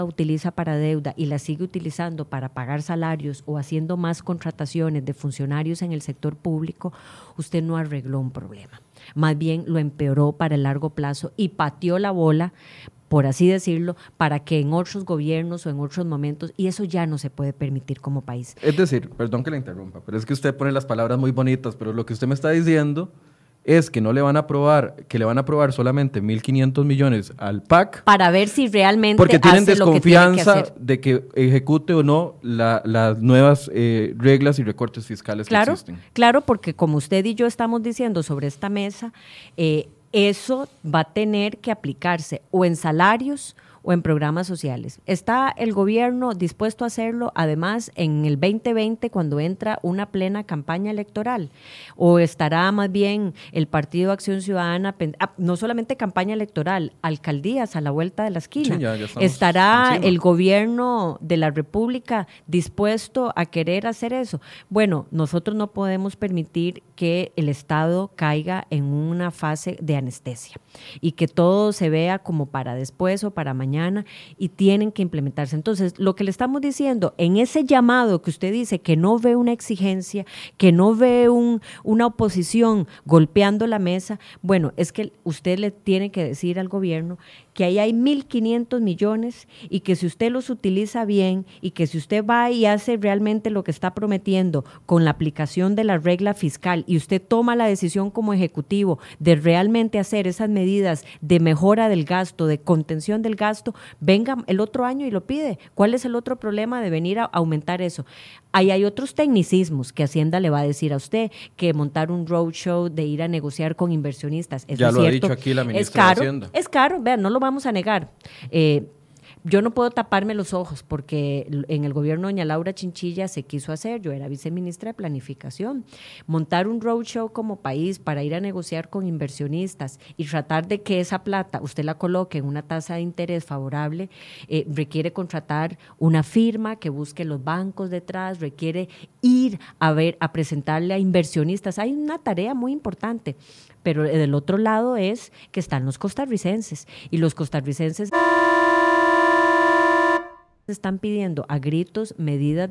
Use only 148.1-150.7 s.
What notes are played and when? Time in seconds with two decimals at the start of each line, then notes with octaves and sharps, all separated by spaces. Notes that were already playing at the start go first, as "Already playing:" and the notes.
148.13 E4 F4 D5